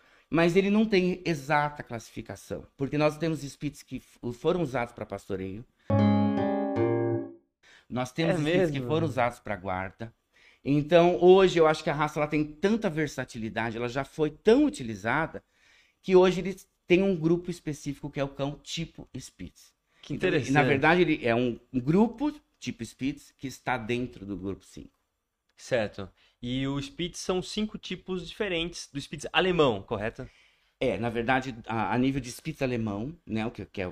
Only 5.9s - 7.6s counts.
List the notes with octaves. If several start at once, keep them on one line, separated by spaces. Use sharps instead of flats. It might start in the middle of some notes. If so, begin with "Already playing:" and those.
Already playing: G#2 C#4 C#5
G#3
G3
A#2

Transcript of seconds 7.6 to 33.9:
nós temos é que foram usados para guarda. Então, hoje eu acho que a raça ela tem tanta versatilidade, ela já foi tão utilizada que hoje eles têm um grupo específico que é o cão tipo Spitz. Que interessante. Então, na verdade, ele é um grupo tipo Spitz que está dentro do grupo 5. Certo. E o Spitz são cinco tipos diferentes do Spitz alemão, correto? É, na verdade, a, a nível de Spitz alemão, né, o que, que é o